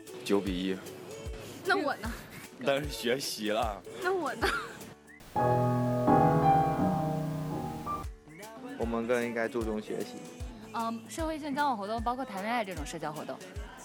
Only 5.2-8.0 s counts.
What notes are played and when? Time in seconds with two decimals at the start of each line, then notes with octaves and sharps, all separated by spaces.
5.36 E2 B2 G#5
6.07 D#2 C#3 E3 G#5
6.42 G5
6.79 F#2 D#3
7.50 D#2 D#3 G#5
7.86 D6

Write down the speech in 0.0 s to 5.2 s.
九比一。那我呢？当然是学习了。那我呢？